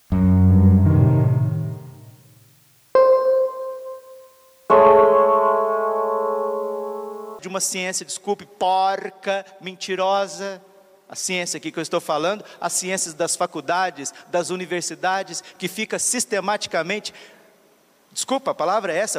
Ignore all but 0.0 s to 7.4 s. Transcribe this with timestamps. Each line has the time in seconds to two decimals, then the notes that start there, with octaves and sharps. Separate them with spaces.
0.12 F#2
0.45 G2
0.85 A2 C3 D#3
2.95 C5
4.70 G#3 A3 C#5